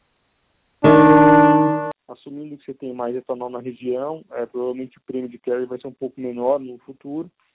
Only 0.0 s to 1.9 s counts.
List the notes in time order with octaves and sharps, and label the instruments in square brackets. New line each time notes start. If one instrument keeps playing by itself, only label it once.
[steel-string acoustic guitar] D#3 [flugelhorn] D4